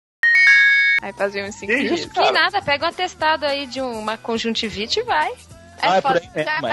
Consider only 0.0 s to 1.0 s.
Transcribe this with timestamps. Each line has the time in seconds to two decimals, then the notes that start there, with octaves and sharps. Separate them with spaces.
0.23 A#6
0.35 C#7
0.47 G#6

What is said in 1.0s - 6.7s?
Aí fazia uns cinco Que dias. isso, Que nada, pega um atestado aí de uma conjuntivite e vai. Ah, É é por aí mesmo, já é.